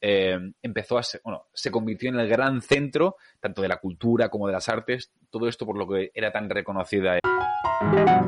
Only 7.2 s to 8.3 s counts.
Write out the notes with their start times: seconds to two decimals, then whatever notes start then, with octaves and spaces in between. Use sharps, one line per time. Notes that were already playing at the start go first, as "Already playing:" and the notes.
7.24 F#4 B5 F6
7.38 F#5 G#5
7.64 E5 A#5 C6
7.81 G#2 E3
7.93 G4 D#5
8.07 G2 B2 F3 F#5